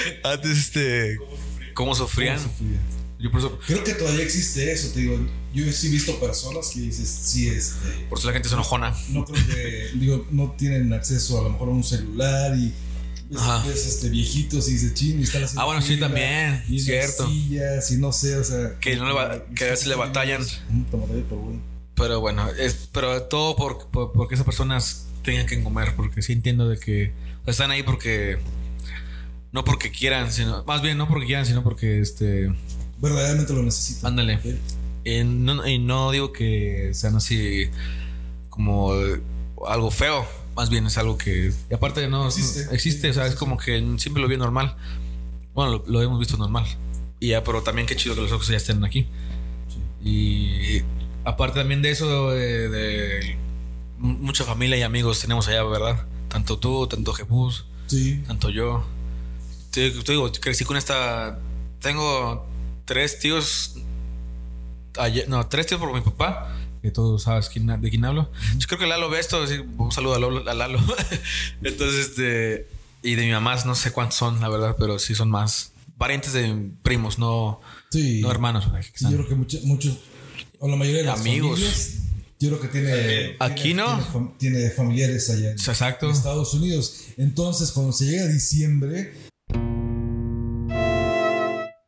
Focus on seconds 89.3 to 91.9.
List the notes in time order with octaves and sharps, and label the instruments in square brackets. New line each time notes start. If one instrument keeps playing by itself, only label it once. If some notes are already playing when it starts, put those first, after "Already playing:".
[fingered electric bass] F1 A#2
[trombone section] A2 C3 F4 [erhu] E5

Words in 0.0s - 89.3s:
antes, este. ¿Cómo sufrían? ¿Cómo sufría? Yo por eso. Creo que todavía existe eso, te digo. Yo sí he visto personas que dices, sí, este. Por eso la gente se enojona. No creo que, digo, no tienen acceso a lo mejor a un celular y ves, ves, este, viejitos y dice chin y están haciendo Ah, bueno, sí, también, y cierto. sillas y no sé, o sea. Que no le va- que a veces le batallan. Tomaré, pero bueno. Pero bueno, es, pero todo por, por- porque esas personas tengan que comer. Porque sí entiendo de que están ahí porque. No porque quieran, sino. Más bien, no porque quieran, sino porque este. Verdaderamente lo necesitan. Ándale. ¿sí? Y no, y no digo que sean así como algo feo, más bien es algo que. Y aparte, no Existe. no- existe, o sea, es como que siempre lo vi normal. Bueno, lo, lo hemos visto normal. Y ya, pero también qué chido que los ojos ya estén aquí. Y aparte también de eso, de, de mucha familia y amigos tenemos allá, ¿verdad? Tanto tú, tanto Jebus, Sí. tanto yo. Te, te digo, crecí con esta. Tengo tres tíos. ayer- no, tres tíos por mi papá. Que todos sabes quién- de quién hablo. Yo creo que Lalo ve esto. así, un saludo a Lalo. a Lalo. Entonces, este. Y de mi mamá, no sé cuántos son, la verdad, pero sí son más parientes de primos, no, Sí. no hermanos. Sí, yo creo que muchos, muchos, o la mayoría de las Amigos. familias, yo creo que tiene. Aquí tiene- no. Tiene familiares allá en, Exacto. en Estados Unidos. Entonces, cuando se llega a diciembre,